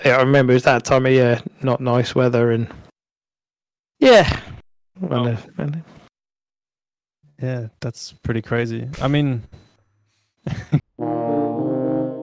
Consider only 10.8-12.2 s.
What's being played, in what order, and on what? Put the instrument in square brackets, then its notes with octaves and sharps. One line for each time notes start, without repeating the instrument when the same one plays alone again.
[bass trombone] A#2 [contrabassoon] D#3
[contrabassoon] D3
[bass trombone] C3 [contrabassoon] D#3
[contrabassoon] D#3